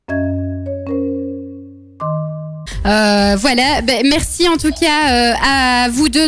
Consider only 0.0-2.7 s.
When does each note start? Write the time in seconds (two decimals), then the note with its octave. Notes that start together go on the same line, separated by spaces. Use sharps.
0.08 F#2 C#4 D#5 E5 G#6
0.66 C#5
0.87 C#4 A#4 C5
2.00 D#3 D#5 C6 D6